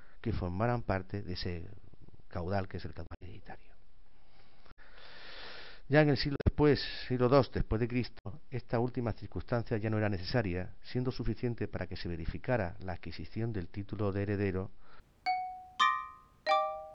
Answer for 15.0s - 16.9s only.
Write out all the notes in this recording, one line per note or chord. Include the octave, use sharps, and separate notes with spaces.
F#5
C6 D6 D#6 A6 A#6 D7
D#5 G5 D6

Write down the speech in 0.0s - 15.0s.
que formaran parte de ese caudal que es el caudal hereditario. Ya en el siglo después, siglo II después de Cristo, esta última circunstancia ya no era necesaria, siendo suficiente para que se verificara la adquisición del título de heredero,